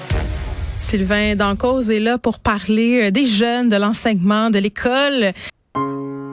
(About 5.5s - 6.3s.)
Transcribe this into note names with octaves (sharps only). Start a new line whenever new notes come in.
C#3 C6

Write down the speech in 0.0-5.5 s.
Sylvain Dancause est là pour parler euh, des jeunes, de l'enseignement, de l'école.